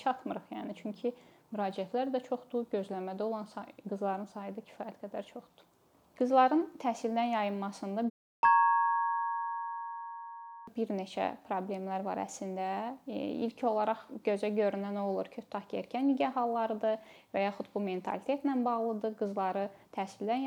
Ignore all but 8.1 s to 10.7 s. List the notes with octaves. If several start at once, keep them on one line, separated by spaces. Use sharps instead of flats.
A#5 C#6 G#6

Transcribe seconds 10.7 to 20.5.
bir neçə problemlər var əslində. İlk olaraq gözə görünən o olur ki, tutaq ki, erkən nigah hallarıdır və yaxud bu mentalitetlə bağlıdır. Qızları təhsildən